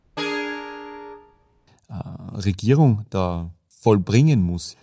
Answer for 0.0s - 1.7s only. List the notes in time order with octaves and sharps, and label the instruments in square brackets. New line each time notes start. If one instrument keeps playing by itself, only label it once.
[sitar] D4 G#4 A#4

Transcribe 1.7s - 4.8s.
äh, Regierung da vollbringen muss.